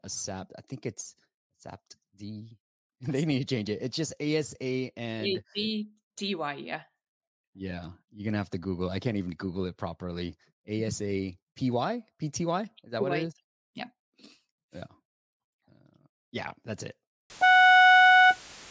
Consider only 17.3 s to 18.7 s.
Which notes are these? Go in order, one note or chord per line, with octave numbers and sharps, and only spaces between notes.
F#5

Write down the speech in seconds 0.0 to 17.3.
A SAP, I think it's SAP-D. They need to change it. It's just ASA and yeah. Yeah, you're gonna have to Google. I can't even Google it properly. A S A P Y P T Y. Is that what it is? Yeah. Yeah. Yeah, that's it.